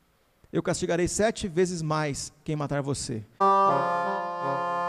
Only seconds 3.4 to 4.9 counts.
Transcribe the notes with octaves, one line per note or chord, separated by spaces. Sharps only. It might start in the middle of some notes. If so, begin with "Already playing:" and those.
Already playing: G3 G4
C#3 F3 F4
G3
C#3